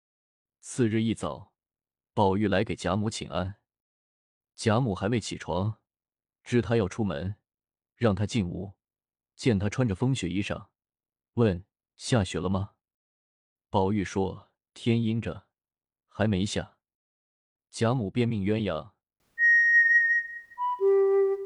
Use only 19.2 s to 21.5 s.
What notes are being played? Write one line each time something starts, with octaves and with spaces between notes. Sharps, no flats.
A#6
B5
G4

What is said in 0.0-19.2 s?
次日一早，宝玉来给贾母请安。贾母还未起床，知他要出门，让他进屋。见他穿着风雪衣裳，问：“下雪了吗？”宝玉说：“天阴着，还没下。”贾母便命鸳鸯。